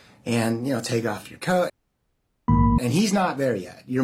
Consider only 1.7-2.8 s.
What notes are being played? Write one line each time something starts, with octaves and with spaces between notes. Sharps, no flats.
A#1 G#2 D#3 A#3 B5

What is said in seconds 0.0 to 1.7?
and you know, take off your coat.